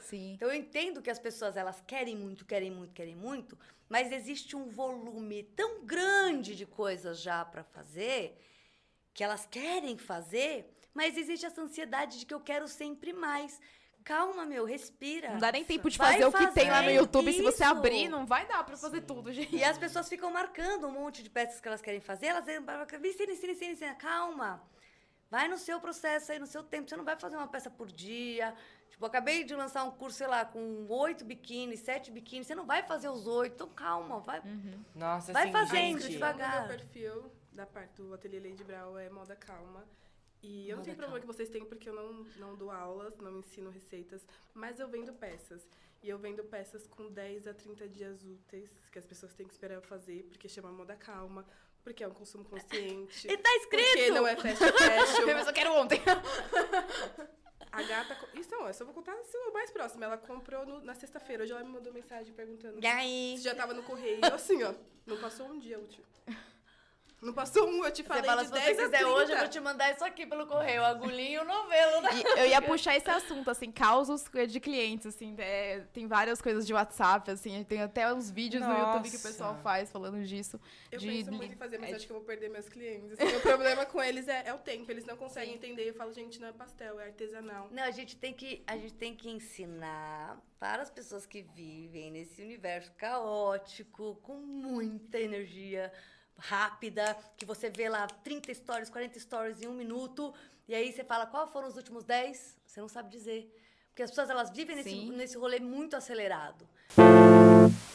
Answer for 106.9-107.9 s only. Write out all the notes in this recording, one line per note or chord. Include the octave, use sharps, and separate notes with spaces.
A2 F3 A3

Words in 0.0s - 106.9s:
Sim. Então eu entendo que as pessoas elas querem muito, querem muito, querem muito, mas existe um volume tão grande de coisas já para fazer que elas querem fazer, mas existe essa ansiedade de que eu quero sempre mais. Calma, meu, respira. Não dá nem tempo de fazer o que tem lá no YouTube. Se você isso. abrir, não vai dar pra fazer tudo, gente. E as pessoas ficam marcando um monte de peças que elas querem fazer, elas dizem, ensina, ensina, ensina, ensina, calma. Vai no seu processo aí, no seu tempo. Você não vai fazer uma peça por dia. Tipo, acabei de lançar um curso, sei lá, com oito biquínis, sete biquínis. Você não vai fazer os oito. Então, calma, vai. Nossa, Vai assim, fazendo, gente, devagar. O meu perfil da parte do Ateliê Lady Brown é moda calma. E eu não tenho problema que vocês têm, porque eu não, não dou aulas, não ensino receitas, mas eu vendo peças. E eu vendo peças com 10 a 30 dias úteis, que as pessoas têm que esperar eu fazer, porque chama moda calma, porque é um consumo consciente. E tá Porque escrito! não é fast fashion. Eu só quero ontem. A gata. não, eu só vou contar assim, o mais próximo. Ela comprou no- na sexta-feira. Hoje ela me mandou mensagem perguntando E aí? se já tava no correio. Assim, ó. Não passou um dia útil. Não passou um, eu te Você falei fala, de se você 10 quiser 30. hoje, eu vou te mandar isso aqui pelo correio. Agulhinho novelo. Né? E eu ia puxar esse assunto, assim, causos de clientes, assim, é, tem várias coisas de WhatsApp, assim, tem até uns vídeos no YouTube que o pessoal Nossa. faz falando disso. Eu de, penso muito em fazer, mas é, acho que eu vou perder meus clientes. Assim, o problema com eles é, é o tempo. Eles não conseguem entender. Eu falo, gente, não é pastel, é artesanal. Não, a gente tem que a gente tem que ensinar para as pessoas que vivem nesse universo caótico, com muita energia rápida, que você vê lá 30 stories, 40 stories em um minuto, e aí você fala qual foram os últimos 10, você não sabe dizer. Porque as pessoas elas vivem nesse, Sim. nesse rolê muito acelerado.